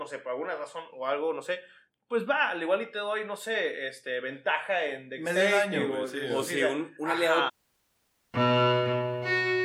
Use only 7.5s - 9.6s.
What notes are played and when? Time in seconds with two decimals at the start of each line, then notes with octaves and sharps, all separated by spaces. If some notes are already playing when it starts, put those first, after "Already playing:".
8.34 B2
9.24 F#4